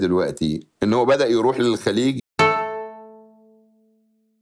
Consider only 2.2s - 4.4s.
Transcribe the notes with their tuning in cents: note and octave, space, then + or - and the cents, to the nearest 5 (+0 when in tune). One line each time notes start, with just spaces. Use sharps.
A3 -5 A4 +5